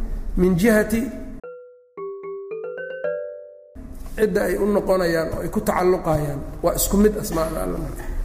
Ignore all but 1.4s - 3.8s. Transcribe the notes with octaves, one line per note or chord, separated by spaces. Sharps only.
B4
G4
G4
A4
B4
C5
C5
B4 D5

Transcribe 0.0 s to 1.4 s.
min jihati